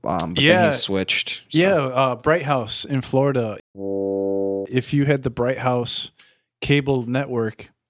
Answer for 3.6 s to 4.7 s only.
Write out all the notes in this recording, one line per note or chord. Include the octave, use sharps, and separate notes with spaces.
G2